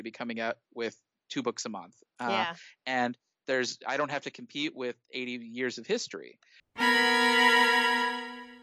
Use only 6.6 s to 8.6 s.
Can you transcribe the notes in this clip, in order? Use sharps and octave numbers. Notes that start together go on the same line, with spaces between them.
B3 A#4 B5 G#6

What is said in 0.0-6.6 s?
to be coming out with two books a month. yeah. And there's I don't have to compete with 80 years of history.